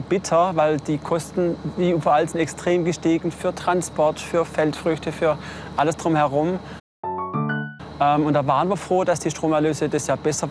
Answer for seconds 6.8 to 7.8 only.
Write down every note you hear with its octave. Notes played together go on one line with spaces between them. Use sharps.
F#2 A5
C#6
D3 A3 D6
F#6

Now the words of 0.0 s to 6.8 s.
bitter, weil die Kosten wie überall sind extrem gestiegen für Transport, für Feldfrüchte, für alles drumherum.